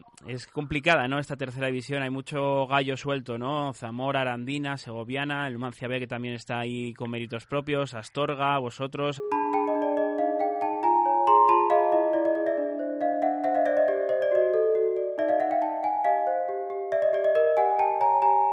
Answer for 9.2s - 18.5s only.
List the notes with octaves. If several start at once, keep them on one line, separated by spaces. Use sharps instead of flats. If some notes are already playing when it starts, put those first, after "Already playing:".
Already playing: G#4
D4 A5 B5
G#4 G5 A5
D#5
D4
D5
G#4 D#5
D#4 D#5 F5
G#4 F5 G5
D#4 G5 A5
F4 G#5 A#5
C#5
G#4 A#5 C6
F4 A5 B5
G#4 D#5 F5
E4 D#5
E4 D5
D#5
G#4 D#5
D5 E5
D4
C5
D4 D#5 F5
D4 E5 F#5
C5 E5 F#5
D#5 F5
C5 D5 E5
D#5
G4 D5
C5 D#5
D5
F#4 D#5
A4
F#4
D5
D#4 D5 E5
D#5 F5
D#4 E5 F#5
F5 G5
D#4 G5 A5
D#4 F#5 G#5
G4 D#5 F5
C5
G4
G4
D5 E5
D#5
G4 D5
D#5
A#4 D#5
G4 F#5 G#5
G4 G5 A5
C#5 G#5 A#5
G4 G#5 A#5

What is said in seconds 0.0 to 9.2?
es complicada, ¿no? Esta tercera división, hay mucho gallo suelto, ¿no? Zamora, Arandina, Segoviana, el Mancia B que también está ahí con méritos propios, Astorga, vosotros,